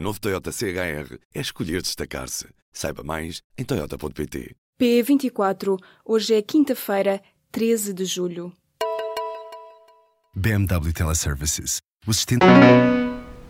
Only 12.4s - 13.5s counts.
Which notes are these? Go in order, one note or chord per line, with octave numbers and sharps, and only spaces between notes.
F#3
B2
C#4
B2
B3